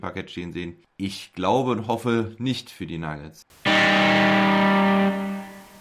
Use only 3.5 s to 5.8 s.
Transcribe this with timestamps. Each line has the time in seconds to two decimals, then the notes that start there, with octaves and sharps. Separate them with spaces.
3.66 G3 D#4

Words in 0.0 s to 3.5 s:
Parkett stehen sehen. Ich glaube und hoffe nicht für die Nuggets.